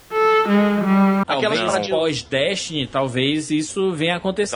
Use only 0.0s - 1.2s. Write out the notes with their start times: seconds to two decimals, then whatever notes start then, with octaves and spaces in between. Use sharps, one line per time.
0.12 A4
0.48 G#3
0.84 G3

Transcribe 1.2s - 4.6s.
Aquelas paradinhas. pós-Destiny, talvez isso venha a acontecer.